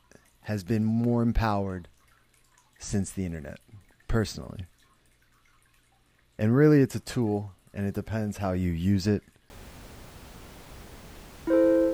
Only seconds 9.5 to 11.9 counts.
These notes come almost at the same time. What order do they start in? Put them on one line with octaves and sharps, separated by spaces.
E4 C5 A4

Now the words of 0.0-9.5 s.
has been more empowered since the internet, personally. And really, it's a tool, and it depends how you use it,